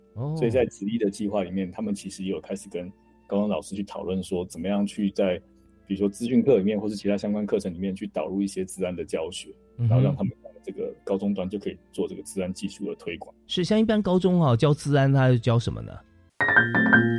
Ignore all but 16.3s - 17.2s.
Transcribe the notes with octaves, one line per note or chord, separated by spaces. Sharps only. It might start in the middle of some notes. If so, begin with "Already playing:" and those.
A#6
A6
A#2 G6
F#3 A3 C4 A6
A6
A#2 G6